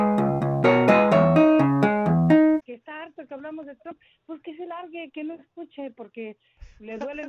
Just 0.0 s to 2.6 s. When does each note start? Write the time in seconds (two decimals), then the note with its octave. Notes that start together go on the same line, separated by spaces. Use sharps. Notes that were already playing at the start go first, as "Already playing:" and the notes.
Already playing: G#3 G#4 B4
0.18 C#2
0.42 C#2
0.64 B2 A#4 C#5
0.88 G#3 B4 D#5
1.11 E2 C#5 E5
1.36 D#4
1.59 C#3
1.83 G#3
2.06 E2
2.30 D#4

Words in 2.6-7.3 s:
que está harto que hablamos de Trump, pues que se largue, que no escuche, porque le duelen